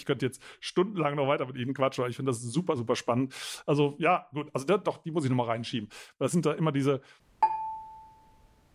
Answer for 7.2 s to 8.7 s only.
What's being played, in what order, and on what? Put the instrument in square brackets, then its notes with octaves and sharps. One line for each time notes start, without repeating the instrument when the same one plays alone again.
[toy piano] A5